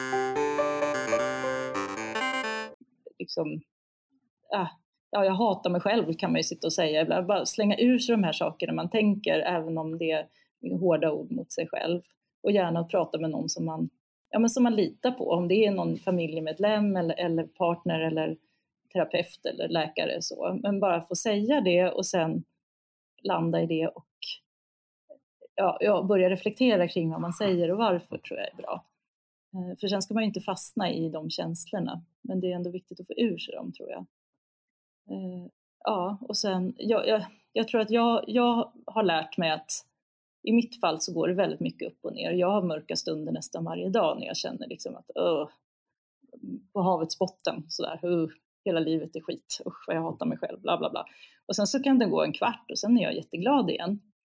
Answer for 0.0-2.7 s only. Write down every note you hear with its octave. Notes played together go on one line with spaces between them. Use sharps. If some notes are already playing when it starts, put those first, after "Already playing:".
Already playing: C3
G4
D3 A4
D5
D3 D5
C3
A2
D5
C3
C5
G2
G2
A2
A3
C4
C4
A3